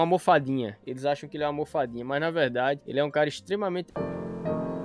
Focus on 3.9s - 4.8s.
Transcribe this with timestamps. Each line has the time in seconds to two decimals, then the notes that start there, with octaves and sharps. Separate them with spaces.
3.96 F1 F2 C3 D#3 A3 D5
4.44 F1 F2 C3 D#3 A3 D#5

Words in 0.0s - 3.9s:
mofadinha. Eles acham que ele é uma mofadinha, mas na verdade ele é um cara extremamente